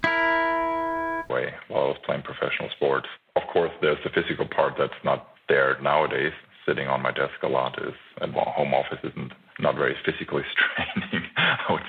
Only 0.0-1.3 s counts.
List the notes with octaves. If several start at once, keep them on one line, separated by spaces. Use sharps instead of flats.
E4 A#4